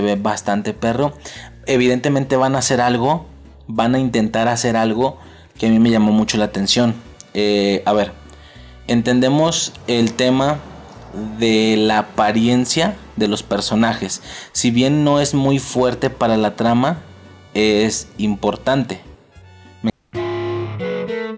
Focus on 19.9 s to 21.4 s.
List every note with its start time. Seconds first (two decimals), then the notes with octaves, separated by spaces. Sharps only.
20.14 G#2 F4 E5 G#5
20.80 F#3 G#4 B4
21.08 A3 A#4